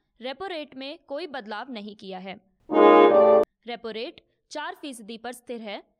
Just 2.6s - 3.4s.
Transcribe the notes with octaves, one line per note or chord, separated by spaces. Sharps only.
C#3 G#3 A#3 C#4 D#4 F4
A2 C#3 A3 G4 D5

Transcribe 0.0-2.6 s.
रेपो रेट में कोई बदलाव नहीं किया है।